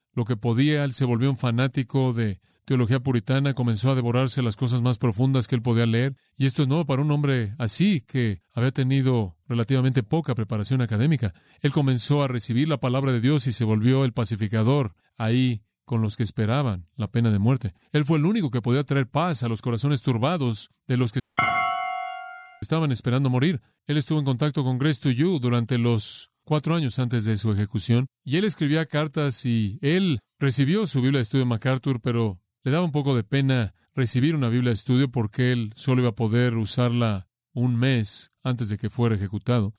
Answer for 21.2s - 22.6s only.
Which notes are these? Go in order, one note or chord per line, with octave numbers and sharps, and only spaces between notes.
F5 F#5 C#6 E6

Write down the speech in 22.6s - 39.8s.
estaban esperando morir. Él estuvo en contacto con Grace to You durante los cuatro años antes de su ejecución, y él escribía cartas y él recibió su Biblia de estudio MacArthur, pero le daba un poco de pena recibir una Biblia de estudio porque él solo iba a poder usarla un mes antes de que fuera ejecutado.